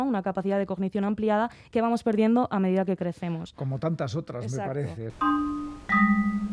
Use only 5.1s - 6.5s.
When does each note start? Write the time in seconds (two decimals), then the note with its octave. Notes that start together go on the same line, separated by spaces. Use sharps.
5.21 D4 C6 D#6
5.89 G3 G#3 D#6 A#6 B6